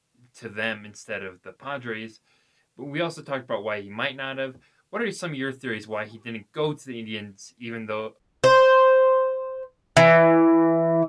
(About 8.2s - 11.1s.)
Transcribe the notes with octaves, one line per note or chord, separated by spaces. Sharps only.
C5
E3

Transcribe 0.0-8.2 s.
to them instead of the Padres. But we also talked about why he might not have. What are some of your theories why he didn't go to the Indians, even though